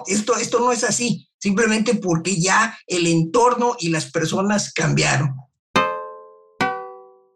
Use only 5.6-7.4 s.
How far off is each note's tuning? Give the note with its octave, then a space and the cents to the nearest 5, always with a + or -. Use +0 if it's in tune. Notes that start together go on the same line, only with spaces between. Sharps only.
A4 -15 C5 +0 D#5 -30
G4 -45 B4 +0